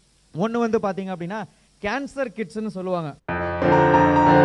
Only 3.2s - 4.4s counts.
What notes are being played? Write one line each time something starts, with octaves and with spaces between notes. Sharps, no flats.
F2
D3 F3 C4
A#5
F2 A#5
A#5
D3 F3 C4